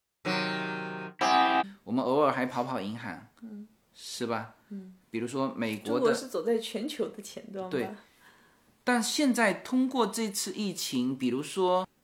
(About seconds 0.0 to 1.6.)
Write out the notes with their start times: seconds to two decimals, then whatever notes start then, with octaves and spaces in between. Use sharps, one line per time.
0.25 C3 D#3 F#3
1.21 C4 E4 G4 F#5 G#5 D#6